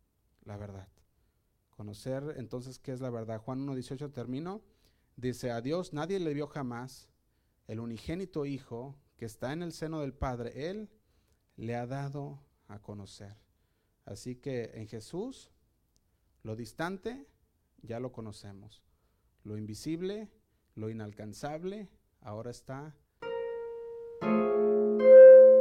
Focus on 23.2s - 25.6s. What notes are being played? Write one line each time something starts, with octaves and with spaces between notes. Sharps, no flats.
A#4
A3 F4 G#4 C#5
C5